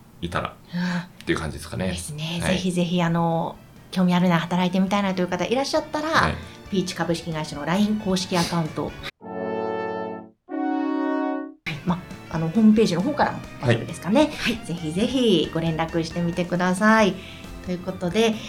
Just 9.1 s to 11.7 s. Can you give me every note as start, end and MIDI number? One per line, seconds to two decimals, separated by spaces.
9.23 10.25 42
9.23 10.25 45
9.23 10.25 69
10.51 11.50 61
10.51 11.50 63
10.51 11.50 66